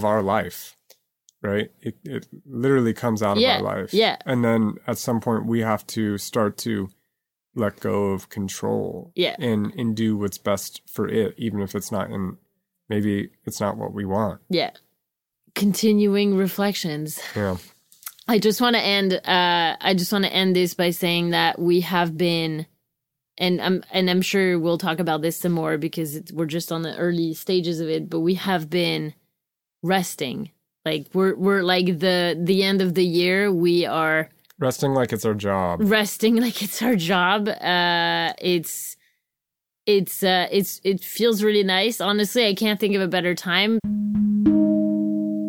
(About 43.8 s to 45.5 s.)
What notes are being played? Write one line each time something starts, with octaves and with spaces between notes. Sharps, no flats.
G#3
G#3
D#4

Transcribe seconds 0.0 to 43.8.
our life, right? It it literally comes out Yeah, of our life. yeah. And then at some point we have to start to let go of control. Yeah. And and do what's best for it, even if it's not in maybe it's not what we want. yeah continuing reflections Yeah. I just want to end. Uh, I just want to end this by saying that we have been, and I'm and I'm sure we'll talk about this some more because we're just on the early stages of it. But we have been resting. Like we're we're like the the end of the year. We are Resting like it's our job. resting like it's our job. Uh, it's it's uh, it's it feels really nice. Honestly, I can't think of a better time.